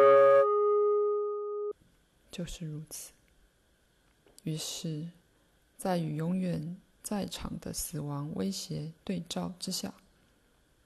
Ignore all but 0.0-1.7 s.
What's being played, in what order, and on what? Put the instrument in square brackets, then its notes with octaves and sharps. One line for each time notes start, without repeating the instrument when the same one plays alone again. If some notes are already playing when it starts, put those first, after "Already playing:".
Already playing: [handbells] G#4 [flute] C#5